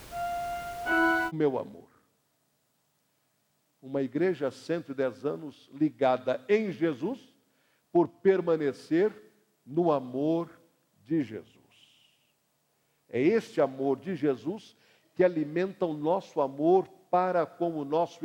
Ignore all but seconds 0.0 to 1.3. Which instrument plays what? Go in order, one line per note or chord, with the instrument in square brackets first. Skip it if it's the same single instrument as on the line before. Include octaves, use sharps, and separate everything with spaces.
[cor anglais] F5
[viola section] E4 B5 [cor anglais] F#5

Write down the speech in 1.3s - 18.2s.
meu amor uma igreja há 110 anos ligada em Jesus, por permanecer no amor de Jesus. É este amor de Jesus que alimenta o nosso amor para com o nosso